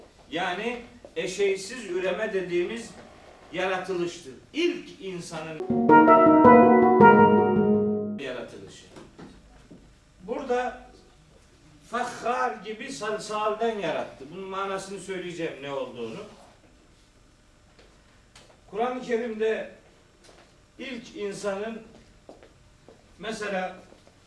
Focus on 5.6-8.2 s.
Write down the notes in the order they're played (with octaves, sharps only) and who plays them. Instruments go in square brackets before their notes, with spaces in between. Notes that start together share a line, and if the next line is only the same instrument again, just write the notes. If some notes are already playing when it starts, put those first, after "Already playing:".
Already playing: [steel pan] F#4
A#3
D#4 A#4
F#4 E5
D#4
A#3 B4
F#4
F#4
G#3 A#4
G#3
F#4
G#3
G#3
F#4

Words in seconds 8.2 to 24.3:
yaratılışı. Burada fakhar gibi salsalden yarattı. Bunun manasını söyleyeceğim ne olduğunu. Kur'an-ı Kerim'de ilk insanın mesela